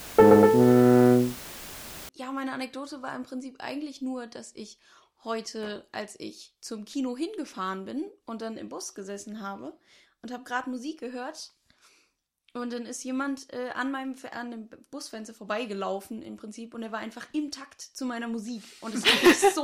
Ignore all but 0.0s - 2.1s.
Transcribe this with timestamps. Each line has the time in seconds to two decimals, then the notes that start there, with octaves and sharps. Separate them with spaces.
0.18 G#2 A4
0.31 A4
0.43 A4
0.54 B2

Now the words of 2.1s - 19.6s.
ja, meine Anekdote war im Prinzip eigentlich nur, dass ich heute, als ich zum Kino hingefahren bin und dann im Bus gesessen habe und habe gerade Musik gehört und dann ist jemand äh, an meinem an dem Busfenster vorbeigelaufen im Prinzip und er war einfach im Takt zu meiner Musik und es hat mich so